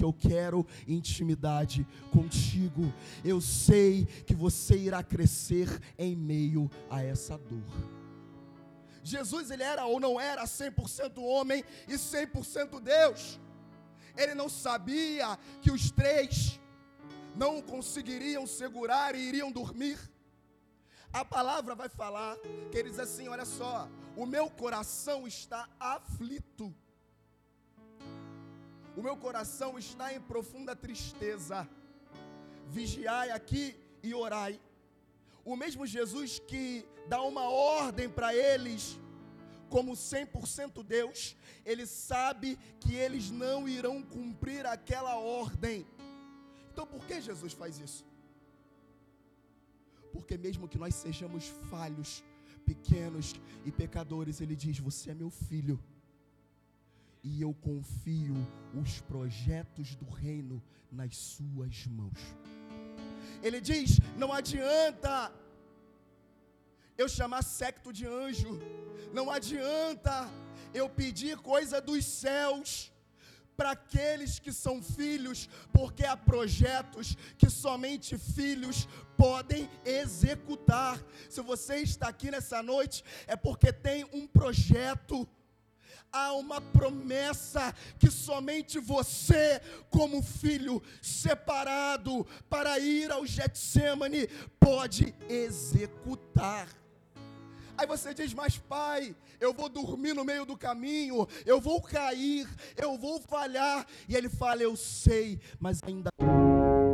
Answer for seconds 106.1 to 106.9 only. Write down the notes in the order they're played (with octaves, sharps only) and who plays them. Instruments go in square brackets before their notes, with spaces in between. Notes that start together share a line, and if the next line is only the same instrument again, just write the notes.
[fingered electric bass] G1 D2 F3 [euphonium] C#3 [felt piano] C#4 G#4